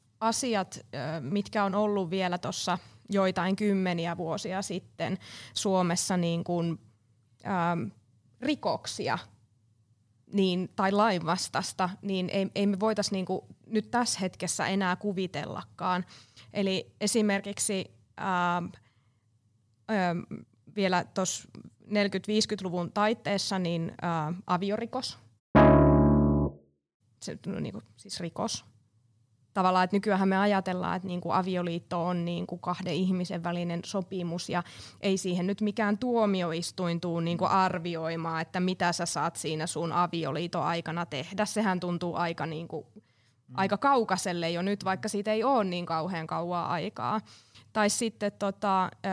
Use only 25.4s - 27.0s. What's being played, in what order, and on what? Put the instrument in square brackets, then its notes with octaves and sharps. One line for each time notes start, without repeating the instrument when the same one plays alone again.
[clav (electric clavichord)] D2 C#4 E4 D#5 G#5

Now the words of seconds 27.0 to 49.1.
se, niin kuin, siis rikos, tavallaan, että nykyään me ajatellaan, että niin kuin avioliitto on niin kuin kahden ihmisen välinen sopimus ja ei siihen nyt mikään tuomioistuin tuu niin kuin arvioimaan, että mitä sä saat siinä sun avioliiton aikana tehdä. Sehän tuntuu aika, niin kuin, aika kaukaiselle jo nyt, vaikka siitä ei ole niin kauhean kauaa aikaa. Tai sitten tota,